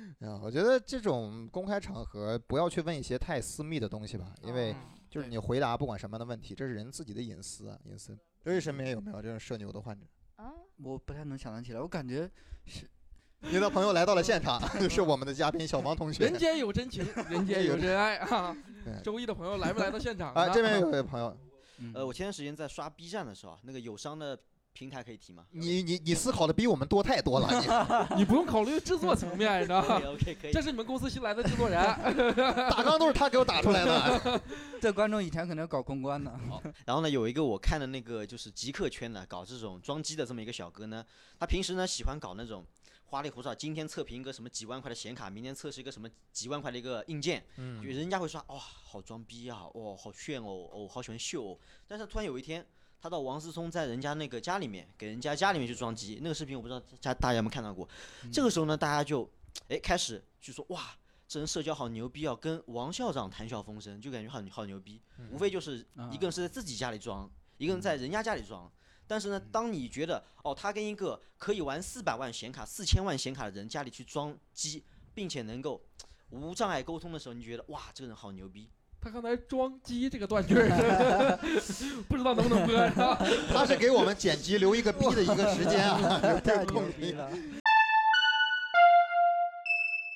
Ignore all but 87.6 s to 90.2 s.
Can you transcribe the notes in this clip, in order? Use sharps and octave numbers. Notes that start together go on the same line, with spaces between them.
A5
F#6
F5
E7